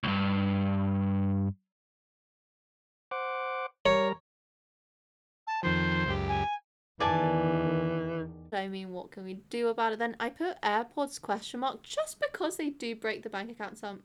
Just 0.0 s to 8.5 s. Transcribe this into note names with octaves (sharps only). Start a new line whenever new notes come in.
C#2 G2
C5 F#5 D6
G3 A#4 C#5 A#5
A5
F2 D#3 F3 C5
C#2 F#2 G4
G#5
E2 D#3 E3 D5 G#5 A5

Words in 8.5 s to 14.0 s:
I mean, what can we do about it? Then I put AirPods question mark just because they do break the bank account some